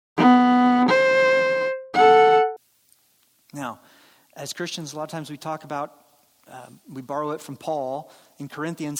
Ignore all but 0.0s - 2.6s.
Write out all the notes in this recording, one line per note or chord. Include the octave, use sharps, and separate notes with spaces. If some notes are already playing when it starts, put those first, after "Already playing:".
B3
C5
A4 F#5